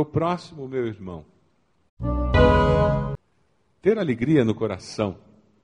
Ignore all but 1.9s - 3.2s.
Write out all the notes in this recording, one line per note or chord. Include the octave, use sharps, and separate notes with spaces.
B1 D4
G1 E2 C#3 G#3 B4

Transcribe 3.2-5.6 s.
Ter alegria no coração,